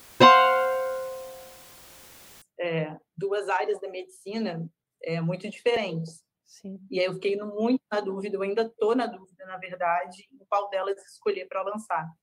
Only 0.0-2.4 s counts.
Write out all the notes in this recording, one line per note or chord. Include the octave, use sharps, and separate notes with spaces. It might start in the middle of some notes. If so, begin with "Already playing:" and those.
C5 F5 F#5 C6